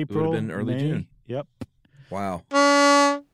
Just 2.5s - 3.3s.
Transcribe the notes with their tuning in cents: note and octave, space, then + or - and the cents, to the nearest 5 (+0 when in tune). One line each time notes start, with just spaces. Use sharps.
C#4 +45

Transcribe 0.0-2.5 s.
April, been early May. June. Yep. Wow.